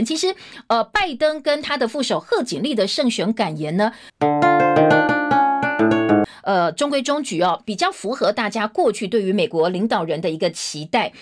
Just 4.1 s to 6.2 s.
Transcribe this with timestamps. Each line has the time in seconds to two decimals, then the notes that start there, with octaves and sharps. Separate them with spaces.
4.21 D3
4.42 F4
4.60 C5
4.76 D#3
4.90 D4
5.09 D4
5.31 C#4
5.63 D4
5.79 A2
5.91 C#5
6.09 G#2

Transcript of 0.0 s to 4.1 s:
其实，呃，拜登跟他的副手贺锦丽的胜选感言呢，